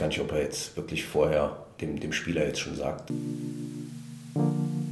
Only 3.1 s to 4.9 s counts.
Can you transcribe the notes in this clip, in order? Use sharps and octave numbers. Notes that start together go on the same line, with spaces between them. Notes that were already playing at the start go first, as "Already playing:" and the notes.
Already playing: C3 D#3 A#3 D4 F4
D3 F3 A#3